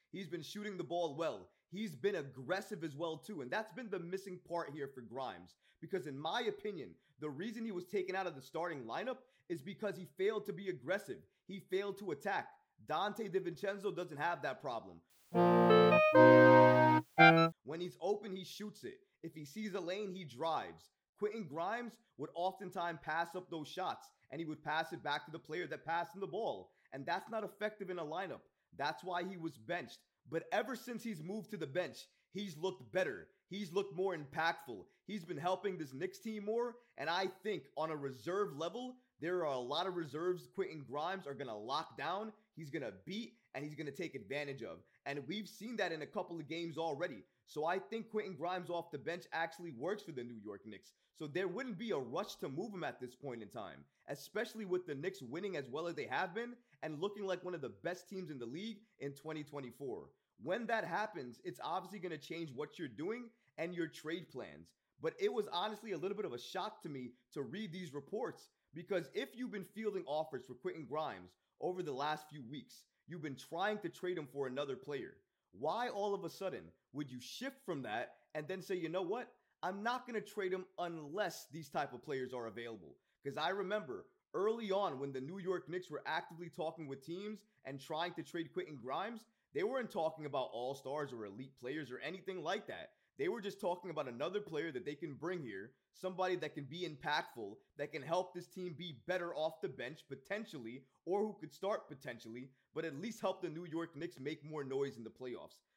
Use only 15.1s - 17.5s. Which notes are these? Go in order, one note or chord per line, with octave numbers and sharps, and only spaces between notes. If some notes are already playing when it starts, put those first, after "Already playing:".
A#2 F3 A#3
A4
D#5
B2 D#4 C5
E3 F5 G5
E6